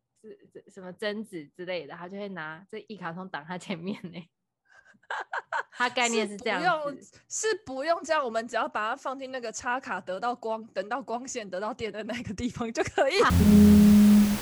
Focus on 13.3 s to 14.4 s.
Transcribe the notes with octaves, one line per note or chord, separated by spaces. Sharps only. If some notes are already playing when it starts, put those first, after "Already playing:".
Already playing: F2
G#3